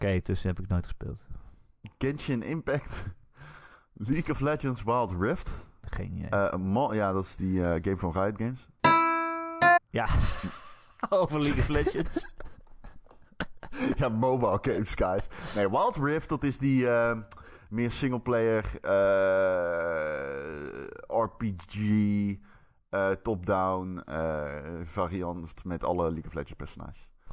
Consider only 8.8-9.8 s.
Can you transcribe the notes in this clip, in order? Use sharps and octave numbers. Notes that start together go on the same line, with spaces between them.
E4
F4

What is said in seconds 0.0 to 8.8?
Arcade, dus heb ik nooit gespeeld. Genshin Impact. League of Legends Wild Rift. Geen idee. Ja, dat is die game van Riot Games.